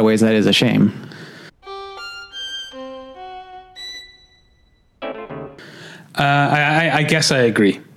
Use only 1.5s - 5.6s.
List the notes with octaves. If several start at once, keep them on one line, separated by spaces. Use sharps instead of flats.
G4
F6
G6
C4
F#4
B6
A3 C4 C#4 E4 D5 E5
A3 F4
D#2 C#3 A3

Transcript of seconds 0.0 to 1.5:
of ways that is a shame.